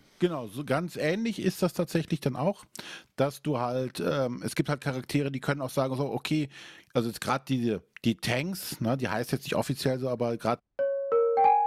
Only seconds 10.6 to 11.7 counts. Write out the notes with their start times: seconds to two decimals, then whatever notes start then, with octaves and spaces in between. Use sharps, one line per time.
10.79 C#5
11.12 A#4
11.37 G5
11.44 G#5